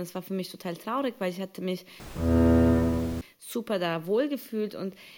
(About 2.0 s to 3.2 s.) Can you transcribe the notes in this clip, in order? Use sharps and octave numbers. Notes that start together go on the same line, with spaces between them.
E2 A#2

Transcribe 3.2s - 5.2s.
super da wohlgefühlt und